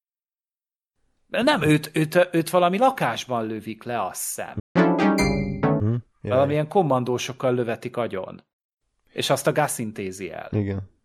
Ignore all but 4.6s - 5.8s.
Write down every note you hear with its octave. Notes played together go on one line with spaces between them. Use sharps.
F3 F#3 C#4 D4 E4 A4
G3 C#4 D#4 G4 G#4
G1 C#2 C#3 G3 C7 D7
D3 D#3 A3 B3 C#4